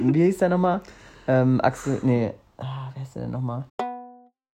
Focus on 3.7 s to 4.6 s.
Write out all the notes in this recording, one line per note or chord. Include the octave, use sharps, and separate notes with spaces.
B3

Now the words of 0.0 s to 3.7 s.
wie hieß der nochmal? Ähm, Axel. Nee. Ah, wer ist der denn nochmal?